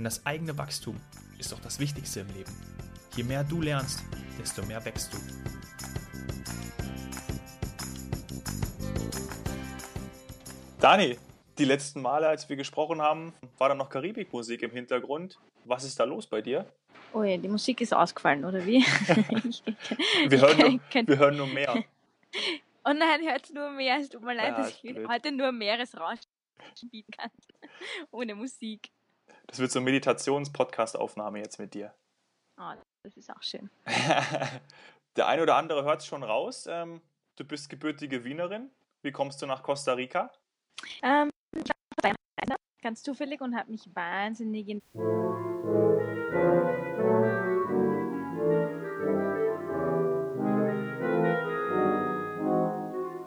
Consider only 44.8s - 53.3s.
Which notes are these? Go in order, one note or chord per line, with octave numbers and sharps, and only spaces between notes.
A2 F3 A3 E4
F#4
F4
A2 E3 G#3 F4
A4
A#4
A#4
E2 C#3 F3 B4
B4
A#2 F#3 A3 A4
G4
F#4
G2 D3 F#3 A#3 E4
E4
C#4
E3 A3 D4 F4
A#4
G#4
G4
G2 D#3 G3 C4 E4 A4
G4
A4
F4
E2 C#3 E3 G4
C3 D#3 G#3
G#4
A4
A#4
E3 A3 C4 F4 B4
A#4
G#4
G2 D#3 F#3 B3 D#4
E3 G#3 C4 D#4 F#4
F#4
F4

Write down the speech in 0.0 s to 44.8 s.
das eigene Wachstum ist doch das Wichtigste im Leben. Je mehr du lernst, desto mehr wächst du. Dani, die letzten Male, als wir gesprochen haben, war da noch Karibikmusik im Hintergrund. Was ist da los bei dir? Oh ja, die Musik ist ausgefallen, oder wie? wir, hören nur, wir hören nur mehr. Oh nein, hört nur mehr. Es tut mir leid, ja, dass ich blöd. heute nur Meeresrauschen bieten kann. Ohne Musik. Das wird so eine Meditations-Podcast-Aufnahme jetzt mit dir. Oh, das ist auch schön. Der eine oder andere hört es schon raus. Ähm, du bist gebürtige Wienerin. Wie kommst du nach Costa Rica? Ähm, ich war ganz zufällig und habe mich wahnsinnig in